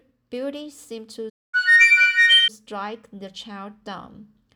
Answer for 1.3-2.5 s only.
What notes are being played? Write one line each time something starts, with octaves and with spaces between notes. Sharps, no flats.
F#6
A#6
D7
F#6
A#6
G7